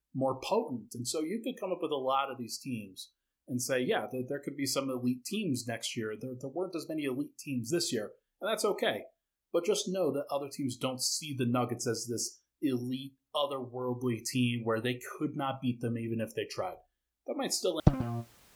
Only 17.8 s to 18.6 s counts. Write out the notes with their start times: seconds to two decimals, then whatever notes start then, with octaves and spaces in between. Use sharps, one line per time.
17.87 C#3
17.93 C4
18.00 A#2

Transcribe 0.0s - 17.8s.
more potent. And so you could come up with a lot of these teams and say, yeah, there, there could be some elite teams next year. There, there weren't as many elite teams this year, and that's okay. But just know that other teams don't see the Nuggets as this elite, otherworldly team where they could not beat them even if they tried. That might still